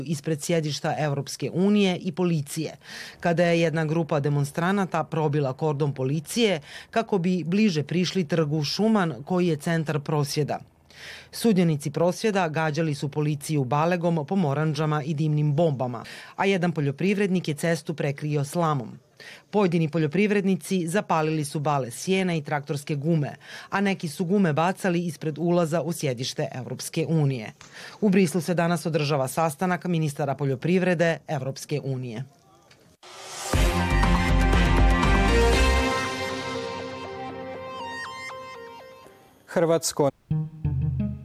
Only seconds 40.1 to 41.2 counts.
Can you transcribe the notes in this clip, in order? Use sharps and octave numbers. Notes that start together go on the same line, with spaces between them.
D#3
E2 C3 D3
D#3
G#3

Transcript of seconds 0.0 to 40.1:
ispred sjedišta Evropske unije i policije, kada je jedna grupa demonstranata probila kordon policije kako bi bliže prišli trgu Šuman koji je centar prosvjeda. Sudjenici prosvjeda gađali su policiju balegom, pomoranđama i dimnim bombama, a jedan poljoprivrednik je cestu prekrio slamom. Pojedini poljoprivrednici zapalili su bale sjena i traktorske gume, a neki su gume bacali ispred ulaza u sjedište Evropske unije. U Brislu se danas održava sastanak ministara poljoprivrede Evropske unije. Hrvatsko